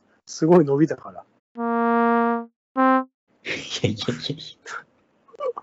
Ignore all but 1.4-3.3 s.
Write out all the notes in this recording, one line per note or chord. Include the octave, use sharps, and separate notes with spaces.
A#3
C4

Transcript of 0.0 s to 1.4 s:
すごい伸びたから。